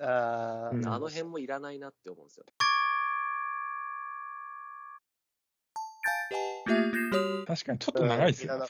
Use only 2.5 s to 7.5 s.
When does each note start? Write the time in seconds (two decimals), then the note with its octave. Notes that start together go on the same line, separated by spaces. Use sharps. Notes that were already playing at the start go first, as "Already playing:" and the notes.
2.60 C#6 D6 G#6 A6 D7
5.76 A5
6.03 F5 G#5 A5 G6 A6 D7
6.31 G4 B4 D#5 F#5 G#5 A5
6.66 A3 A#3 F4 G4 E5
6.93 A#3 F4 G6 A#6 C7 E7
7.12 G3 F#4 G4 C#5 D#6 F7